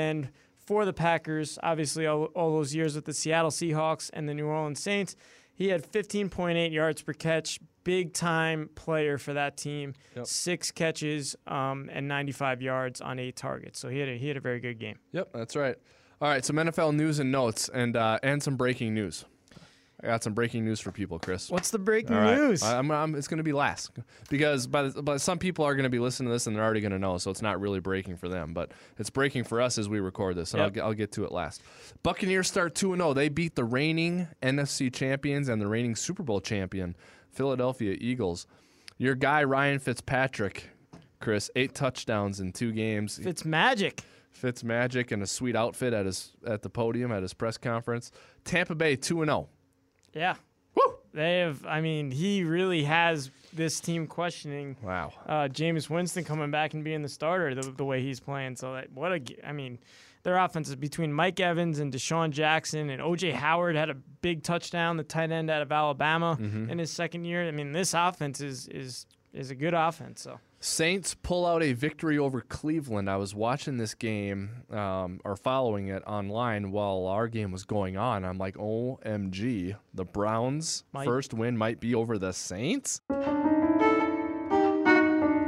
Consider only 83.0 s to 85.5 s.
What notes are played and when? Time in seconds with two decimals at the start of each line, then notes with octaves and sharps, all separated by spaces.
83.10 C#4
83.27 D4
83.44 D#4
83.62 E4
83.80 A4
84.51 D#4 G4
84.86 D#4 F#4
85.22 D4